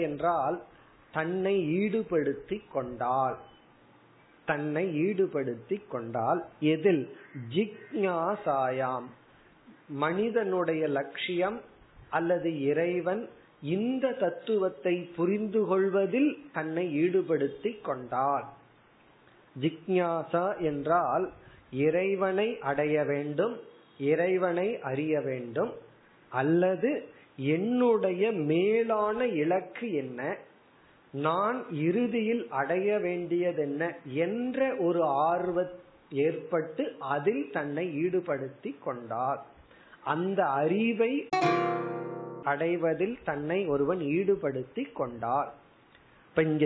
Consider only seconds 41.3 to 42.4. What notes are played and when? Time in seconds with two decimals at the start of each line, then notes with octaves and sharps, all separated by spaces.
41.33 F#4
41.41 C3 E3 G3 A#3 F4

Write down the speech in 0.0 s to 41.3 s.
என்றால் தன்னை ஈடுபடுத்தி கொண்டால் தன்னை ஈடுபடுத்தி கொண்டால் எதில்? ஜிக்ஞாசாயாம் மனிதனுடைய லட்சியம் அல்லது இறைவன் இந்த தத்துவத்தை புரிந்து கொள்வதில் தன்னை ஈடுபடுத்தி கொண்டால் ஜிக்ஞாசா என்றால் இறைவனை அடைய வேண்டும் இறைவனை அறிய வேண்டும் அல்லது என்னுடைய மேலான இலக்கு என்ன? நான் இறுதியில் அடைய வேண்டியது என்ன என்ற ஒரு ஆர்வ ஏற்பட்டு அதில் தன்னை ஈடுபடுத்தி கொண்டார். அந்த அறிவை